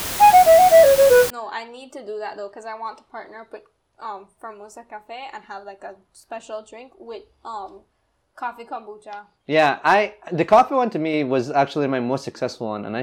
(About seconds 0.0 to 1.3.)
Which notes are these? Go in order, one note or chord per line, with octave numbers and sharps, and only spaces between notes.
G#5
F#5
E5
F#5
E5
C#5
C#5
B4